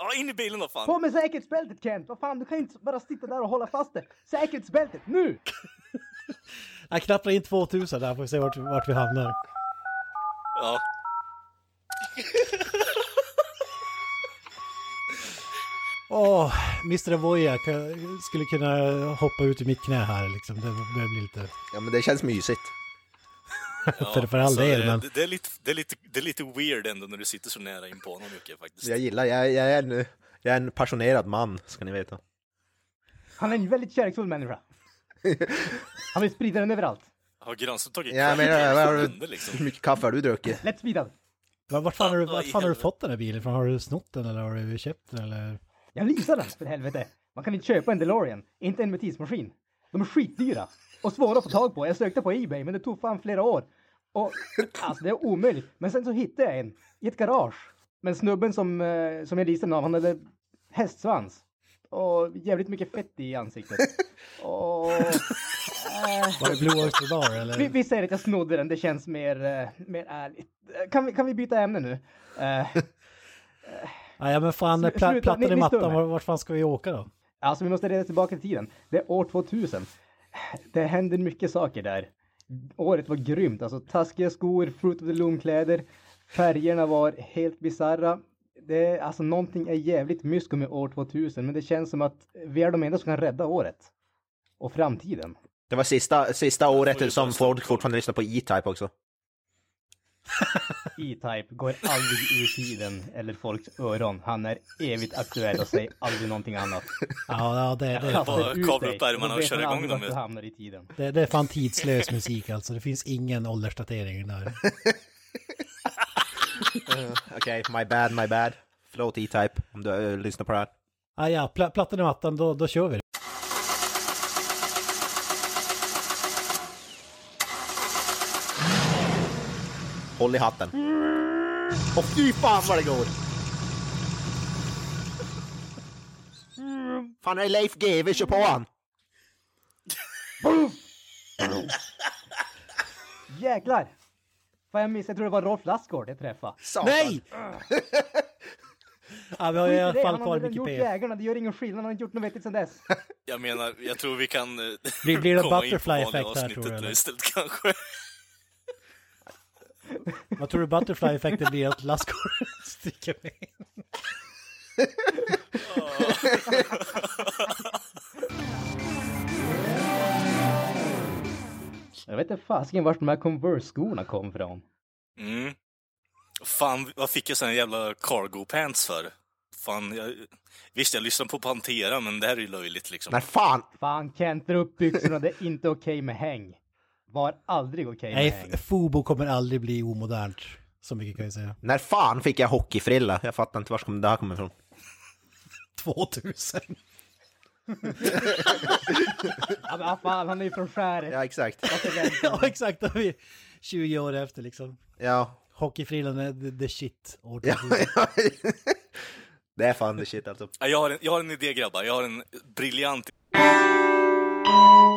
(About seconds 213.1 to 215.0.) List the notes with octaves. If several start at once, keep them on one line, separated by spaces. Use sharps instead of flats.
G3 D4 E4 F#4
G#3 B5